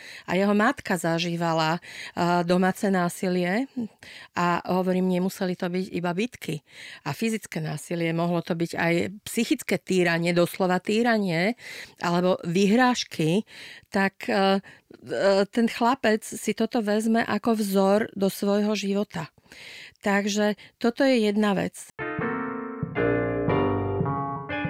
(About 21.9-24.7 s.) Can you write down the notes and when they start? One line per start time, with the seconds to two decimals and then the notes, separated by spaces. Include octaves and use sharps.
21.99 D#4 F4 A4
22.21 A3 A#3 C4 F#4 A4
22.95 A#1 C4 D4 G#4 F5
23.48 G1 B2 A#4 D5 F5 A#5
24.06 C#3
24.49 D4 C5 D5 G#5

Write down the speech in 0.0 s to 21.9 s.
a jeho matka zažívala domáce násilie a hovorím, nemuseli to byť iba bitky a fyzické násilie, mohlo to byť aj psychické týranie, doslova týranie alebo vyhrážky, tak ten chlapec si toto vezme ako vzor do svojho života. Takže toto je jedna vec.